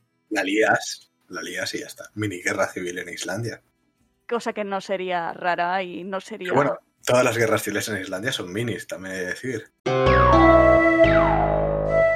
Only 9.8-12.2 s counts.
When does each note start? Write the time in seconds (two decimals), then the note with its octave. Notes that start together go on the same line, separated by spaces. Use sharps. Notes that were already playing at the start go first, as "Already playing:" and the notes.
9.86 C3 C5 F#5
10.06 B1 C#5
10.33 E4 E5
11.04 G#1 G#3
11.87 E5